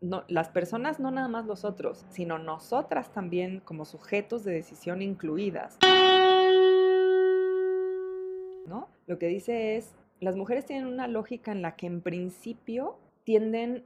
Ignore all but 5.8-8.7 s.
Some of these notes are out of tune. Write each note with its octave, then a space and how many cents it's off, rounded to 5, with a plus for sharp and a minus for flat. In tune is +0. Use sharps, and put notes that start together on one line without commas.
F#4 +20